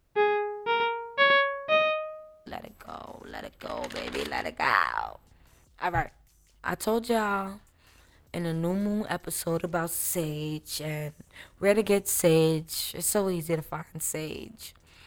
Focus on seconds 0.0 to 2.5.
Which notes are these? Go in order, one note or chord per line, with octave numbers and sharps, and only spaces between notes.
G#4
A#4
C#5
D#5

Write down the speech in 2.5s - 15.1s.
Let it go. Let it go, baby. Let it go. All right. I told y'all in a new moon episode about sage and where to get sage. It's so easy to find sage.